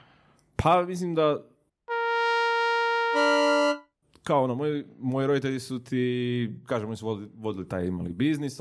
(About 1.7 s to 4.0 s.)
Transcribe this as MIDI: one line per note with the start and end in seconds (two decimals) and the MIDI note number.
1.90 3.70 70
3.15 3.71 62
3.15 3.71 83
3.15 3.71 89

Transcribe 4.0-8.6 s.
kao ono, moji, moji roditelji su ti, kažem, oni su vodili, vodili taj imali biznis,